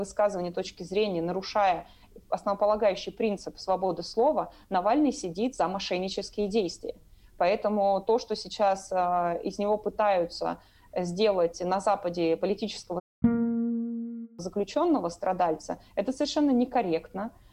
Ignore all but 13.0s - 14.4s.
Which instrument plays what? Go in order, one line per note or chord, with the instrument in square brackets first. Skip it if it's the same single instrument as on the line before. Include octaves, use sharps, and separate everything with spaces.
[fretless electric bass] A#3